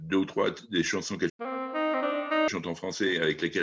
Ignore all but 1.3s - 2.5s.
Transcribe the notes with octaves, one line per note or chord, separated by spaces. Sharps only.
A#3
C4
D#4
C4
D4
D#4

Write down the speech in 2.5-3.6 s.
chante en français avec lesquelles